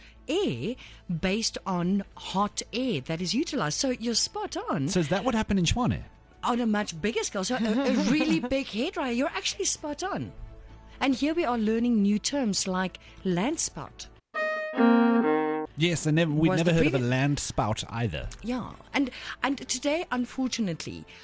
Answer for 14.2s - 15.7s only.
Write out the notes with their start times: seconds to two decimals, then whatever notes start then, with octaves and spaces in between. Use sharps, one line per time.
14.35 D#5
14.74 A#3 C4
15.24 D#3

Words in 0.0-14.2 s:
air based on hot air that is utilized. So you're spot on. So is that what happened in Tshwane? on a much bigger scale. So a, a really big hairdryer. You're actually spot on. And here we are learning new terms like land spout.